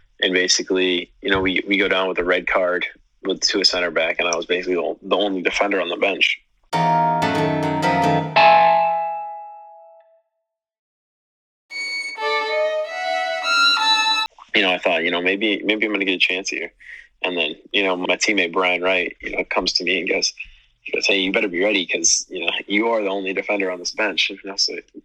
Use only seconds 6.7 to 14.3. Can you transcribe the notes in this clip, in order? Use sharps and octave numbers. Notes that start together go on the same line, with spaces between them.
E2 D#4 F4 A#4 C#5
F#2 A2 A3 A4 F#5 A5
D#3 A3
F#2 A#5
F#2 F3 B3 A#4 E5
D#3 A3
E5 G#5 A5
C#7
A4 D5
D#5
E5 F#5
E6 F6
A5 E6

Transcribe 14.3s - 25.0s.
You know, I thought, you know, maybe maybe I'm going to get a chance here. And then, you know, my teammate Brian Wright, you know, comes to me and goes, he goes, "Hey, you better be ready because you know you are the only defender on this bench." And I said,